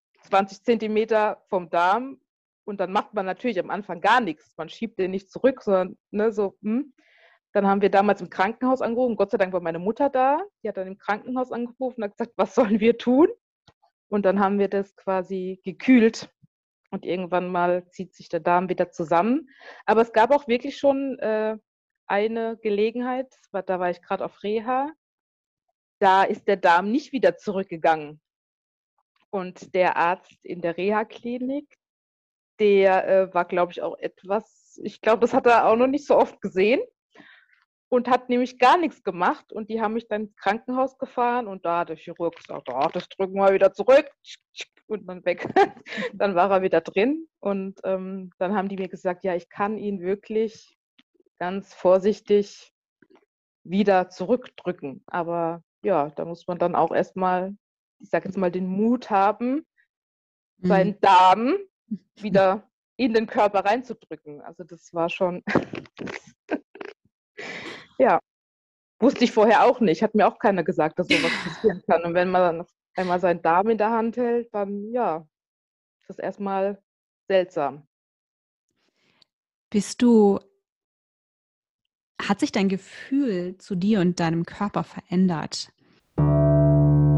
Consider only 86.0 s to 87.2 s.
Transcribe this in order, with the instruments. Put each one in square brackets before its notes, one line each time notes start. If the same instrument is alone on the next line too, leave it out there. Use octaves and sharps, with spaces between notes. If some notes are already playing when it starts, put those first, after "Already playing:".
[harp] D2